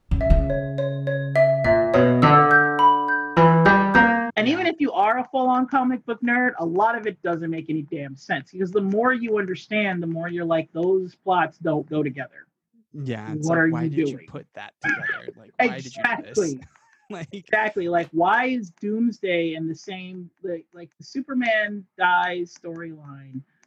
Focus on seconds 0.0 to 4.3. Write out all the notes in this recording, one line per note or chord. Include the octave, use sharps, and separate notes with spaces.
C#3
E5
C#3
C#5
C#5
C#5
E5
A#2 E5
B2 C#5
D3 E6
G6
B5
G6
E3 B5
G3 G6
A#3 G6